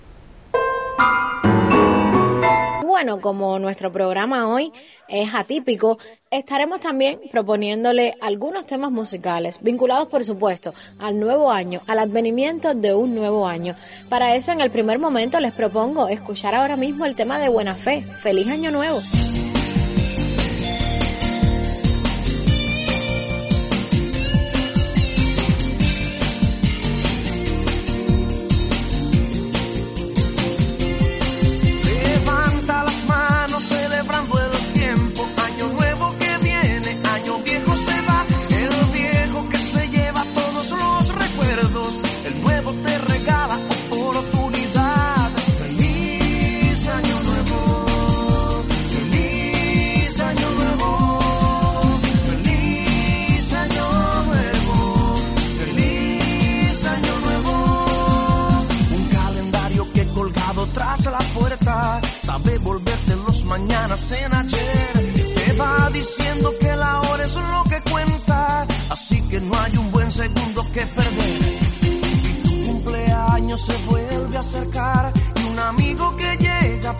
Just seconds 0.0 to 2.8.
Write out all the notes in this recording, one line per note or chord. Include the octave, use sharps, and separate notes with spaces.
C5
B5 D6 D#6 F6 C7
C2 F#2 A2
E1 G#2 G#3 B3 C#6 E7
B2 B3 C#6
E5 A5 B5 C7